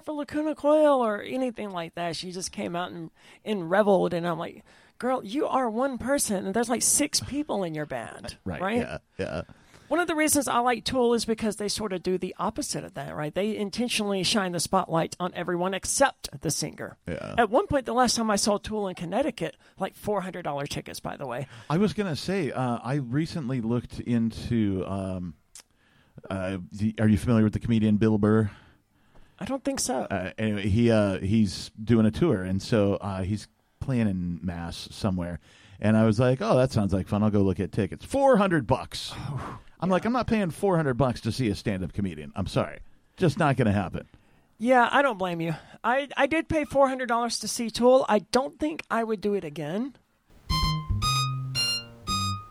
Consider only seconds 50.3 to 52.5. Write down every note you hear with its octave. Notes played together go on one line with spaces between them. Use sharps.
D#3 C6
D#3
G#2
C3 D#6
A#2 F6
G2 D#6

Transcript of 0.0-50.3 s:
for Lacuna Coil" or anything like that. She just came out and and reveled, and I'm like, "Girl, you are one person, and there's like six people in your band, right. right?" Yeah, yeah. One of the reasons I like Tool is because they sort of do the opposite of that, right? They intentionally shine the spotlight on everyone except the singer. Yeah. At one point, the last time I saw Tool in Connecticut, like four hundred dollar tickets, by the way. I was gonna say, uh, I recently looked into. Um, uh, the, are you familiar with the comedian Bill Burr? I don't think so. uh, anyway, he uh, he's doing a tour, and so uh, he's playing in Mass somewhere. And I was like, "Oh, that sounds like fun. I'll go look at tickets. Four hundred bucks." I'm like, I'm not paying four hundred bucks to see a stand-up comedian. I'm sorry, just not going to happen. yeah, I don't blame you. I I did pay four hundred dollars to see Tool. I don't think I would do it again,